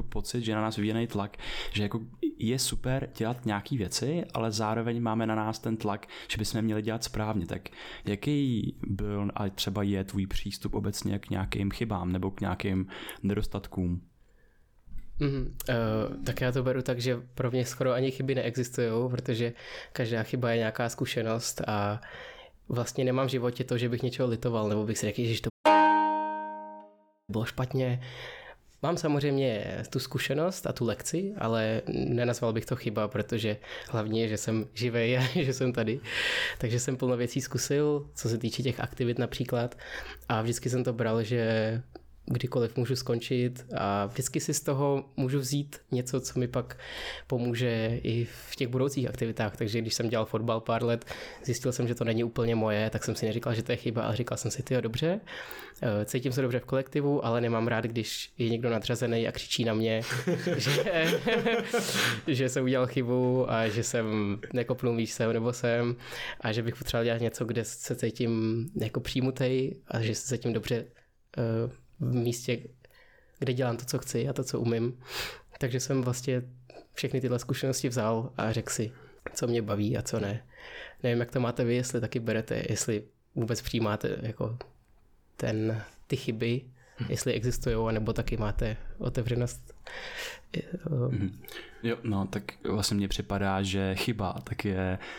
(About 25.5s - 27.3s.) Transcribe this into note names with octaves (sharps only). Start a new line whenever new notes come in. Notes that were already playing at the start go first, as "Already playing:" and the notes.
G#3 D#4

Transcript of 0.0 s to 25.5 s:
pocit, že na nás vyvíjený tlak, že jako je super dělat nějaké věci, ale zároveň máme na nás ten tlak, že bychom měli dělat správně. Tak jaký byl a třeba je tvůj přístup obecně k nějakým chybám nebo k nějakým nedostatkům? Mm, uh, tak já to beru tak, že pro mě skoro ani chyby neexistují, protože každá chyba je nějaká zkušenost a vlastně nemám v životě to, že bych něčeho litoval, nebo bych si řekl, že to